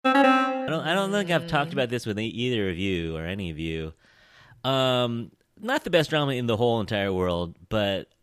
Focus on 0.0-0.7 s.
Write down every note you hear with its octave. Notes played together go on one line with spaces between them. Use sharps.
C4
C#4
C4